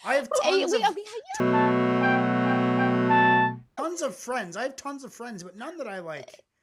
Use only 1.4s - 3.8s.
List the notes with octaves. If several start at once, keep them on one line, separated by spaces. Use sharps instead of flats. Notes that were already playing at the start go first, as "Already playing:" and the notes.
Already playing: B2 F#3 A3
A5
G5
G5
G5
A5